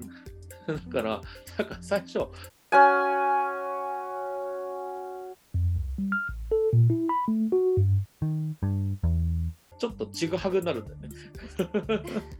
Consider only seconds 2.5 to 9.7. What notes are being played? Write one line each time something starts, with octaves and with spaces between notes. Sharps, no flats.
C#4 F#4 G#5
F2
C2
G3
F6
A1
A4
A#2
E4
B5
A3
F#4
G2
D#3
G2
E2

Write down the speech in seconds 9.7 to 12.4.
っとちぐはぐになるんだよね。こ